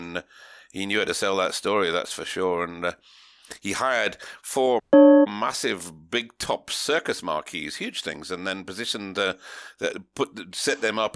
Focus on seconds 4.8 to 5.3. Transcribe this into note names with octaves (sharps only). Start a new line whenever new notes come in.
D4 C#5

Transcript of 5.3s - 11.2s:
massive big top circus marquees, huge things, and then positioned uh, put set them up